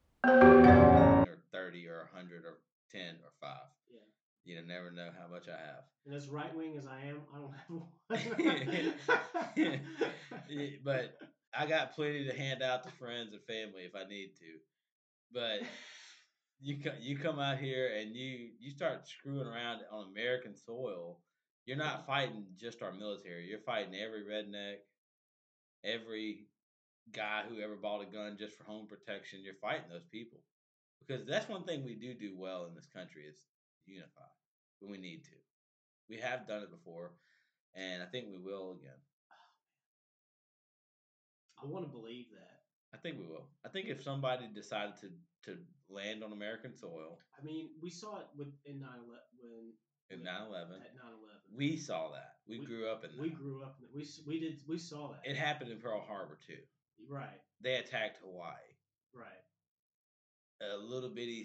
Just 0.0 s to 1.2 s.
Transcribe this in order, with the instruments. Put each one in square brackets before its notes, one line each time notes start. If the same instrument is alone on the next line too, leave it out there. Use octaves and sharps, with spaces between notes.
[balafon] B3 C5
[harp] E2 [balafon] B3 F#4 G4
[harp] A#1 F#2 [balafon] D5 F#5
[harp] A1 A#5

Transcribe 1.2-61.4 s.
or thirty or hundred or ten or five. Yeah. You never know how much I have. And as right wing as I am, I don't have one. But I got plenty to hand out to friends and family if I need to. But you co- you come out here and you you start screwing around on American soil. You're not fighting just our military. You're fighting every redneck, every guy who ever bought a gun just for home protection. You're fighting those people because that's one thing we do do well in this country is unify when we need to. We have done it before, and I think we will again. I want to believe that. I think we will. I think if somebody decided to to land on American soil I mean, we saw it with in 9 when in Yeah. 9/11, at 9 11. we saw that. We, We- grew up in that. We grew up in it. We, we did we saw that. it happened in Pearl Harbor too. right, They attacked Hawaii, right. a little bitty